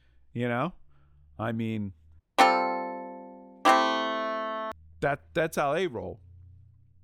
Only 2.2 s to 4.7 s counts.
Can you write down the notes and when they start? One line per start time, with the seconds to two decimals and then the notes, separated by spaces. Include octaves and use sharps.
2.38 G3 C4 F4 A4
3.65 A3 C4 E4 G4